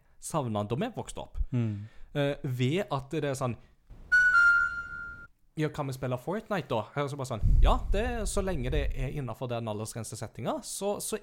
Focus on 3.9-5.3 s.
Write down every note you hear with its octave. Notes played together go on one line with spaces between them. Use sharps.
F#6
F6